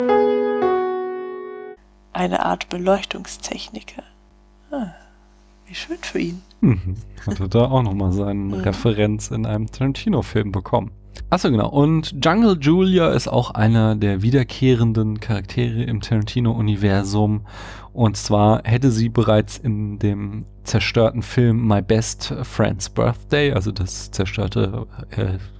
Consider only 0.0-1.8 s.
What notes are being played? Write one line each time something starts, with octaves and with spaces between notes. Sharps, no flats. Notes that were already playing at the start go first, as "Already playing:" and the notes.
Already playing: B3
G#4
F#4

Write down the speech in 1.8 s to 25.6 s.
eine Art Beleuchtungstechniker. Ah, wie schön für ihn. Mhm. Hatte da auch nochmal seine Mhm. Referenz in einem Tarantino-Film bekommen. Achso, genau. Und Jungle Julia ist auch einer der wiederkehrenden Charaktere im Tarantino-Universum. Und zwar hätte sie bereits in dem zerstörten Film My Best Friend's Birthday, also das zerstörte äh,